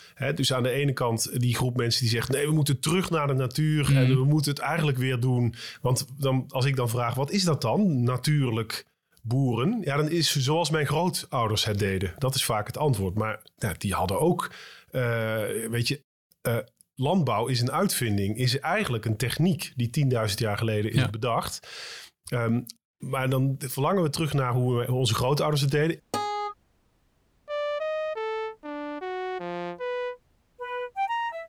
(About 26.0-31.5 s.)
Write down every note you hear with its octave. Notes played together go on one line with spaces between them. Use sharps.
G#4
D5
D#5
A4
D4
F#4
F3
B4
B4
G5
A#5
E5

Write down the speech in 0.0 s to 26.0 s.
Hè? Dus aan de ene kant die groep mensen die zegt... nee, we moeten terug naar de natuur mm. en we moeten het eigenlijk weer doen. Want dan, als ik dan vraag, wat is dat dan, natuurlijk boeren. Ja, dan is zoals mijn grootouders het deden. Dat is vaak het antwoord. Maar die hadden ook, uh, weet je, uh, landbouw is een uitvinding, is eigenlijk een techniek die 10.000 jaar geleden is ja. bedacht. Um, maar dan verlangen we terug naar hoe onze grootouders het deden.